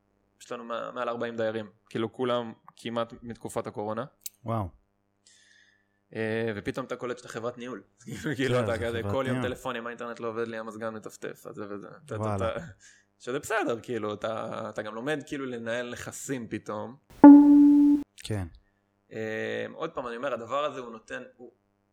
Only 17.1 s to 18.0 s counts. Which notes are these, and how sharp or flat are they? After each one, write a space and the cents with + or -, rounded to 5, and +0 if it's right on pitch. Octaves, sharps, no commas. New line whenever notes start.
D4 -25